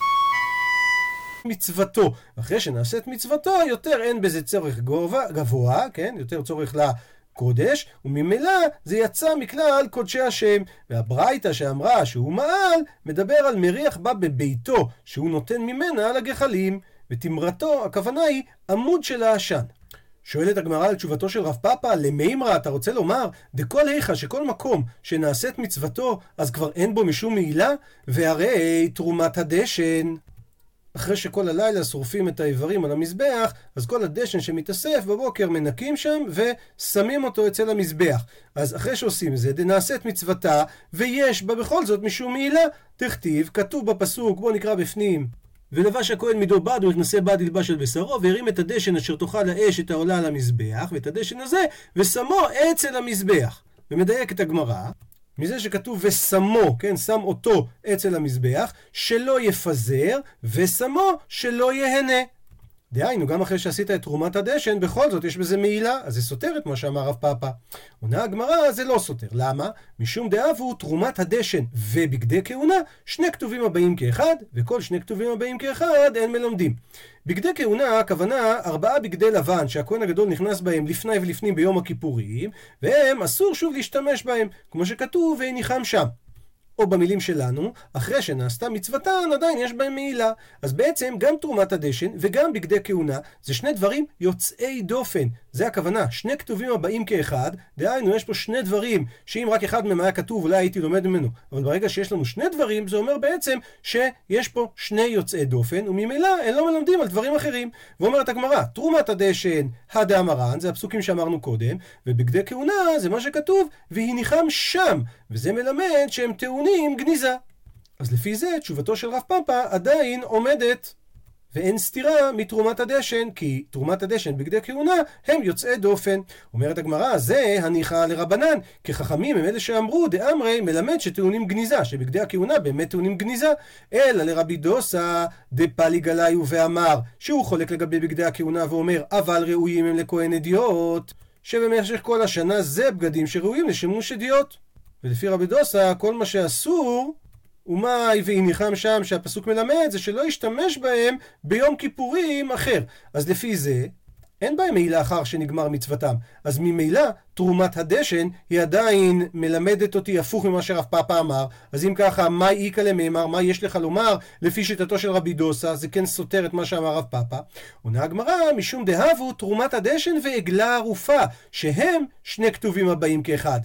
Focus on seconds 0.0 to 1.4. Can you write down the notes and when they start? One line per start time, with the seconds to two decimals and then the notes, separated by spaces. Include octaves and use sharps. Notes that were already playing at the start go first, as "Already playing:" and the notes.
0.01 C#6
0.33 B5